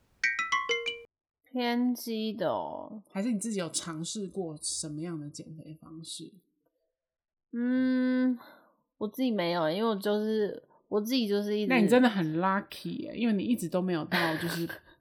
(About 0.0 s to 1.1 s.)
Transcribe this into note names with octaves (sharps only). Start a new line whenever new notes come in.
G6 A#6 B6 C#7 D7
E6 B6 D#7
C6 C#6 B6 C7
A#4 C7
D7 F#7